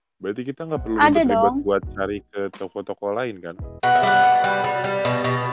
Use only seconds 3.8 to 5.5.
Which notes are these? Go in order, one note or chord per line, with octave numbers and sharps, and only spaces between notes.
B2 F#5
E5
G3 F#5
B2
G3
G3
G3
B2
B2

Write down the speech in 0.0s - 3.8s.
Berarti kita nggak perlu Ada dong. buat cari ke toko-toko lain kan?